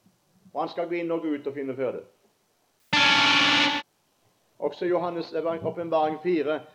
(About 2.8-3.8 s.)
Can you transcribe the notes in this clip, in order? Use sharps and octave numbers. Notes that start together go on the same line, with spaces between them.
C#4 D4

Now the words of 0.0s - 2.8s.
Og han skal gå inn og gå ut og finne føde.